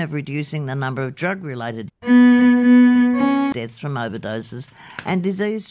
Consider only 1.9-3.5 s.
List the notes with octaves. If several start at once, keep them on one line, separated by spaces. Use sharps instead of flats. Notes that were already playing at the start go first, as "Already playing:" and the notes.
B3
B3
C#4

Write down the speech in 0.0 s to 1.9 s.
of reducing the number of drug related